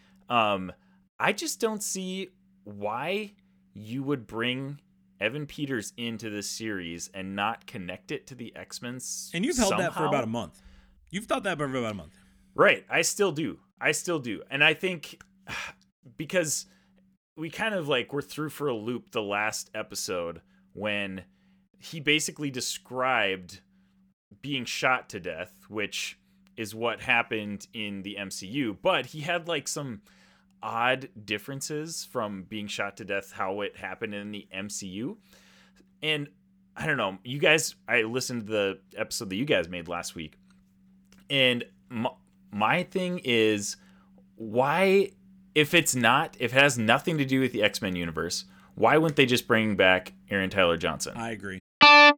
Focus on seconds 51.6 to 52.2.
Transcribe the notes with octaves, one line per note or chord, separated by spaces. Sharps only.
D4